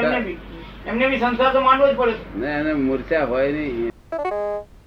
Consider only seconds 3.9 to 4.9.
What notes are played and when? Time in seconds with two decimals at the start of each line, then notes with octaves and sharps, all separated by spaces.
4.12 E4
4.18 D4
4.25 F#4
4.31 G#3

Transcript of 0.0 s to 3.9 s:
એમને બી એમને બી સંસાર તો માંડવો જ પડે. ના એને મૂર્છા હોય નહીં.